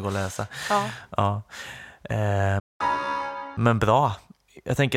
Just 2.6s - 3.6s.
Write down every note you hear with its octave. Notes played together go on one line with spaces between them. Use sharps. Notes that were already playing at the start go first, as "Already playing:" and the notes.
C#4 A#5 B5 D#6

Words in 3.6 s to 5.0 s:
men bra. Jag tänker